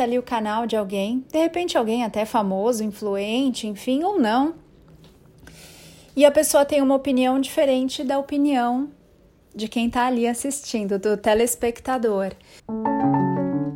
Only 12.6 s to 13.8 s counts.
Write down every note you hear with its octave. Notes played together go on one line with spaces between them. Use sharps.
A3
C#4 A5
C#3 G5
A5
F#3
C#4
D3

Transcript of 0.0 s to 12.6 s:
ali o canal de alguém, de repente alguém até famoso, influente, enfim, ou não. E a pessoa tem uma opinião diferente da opinião de quem está ali assistindo, do telespectador.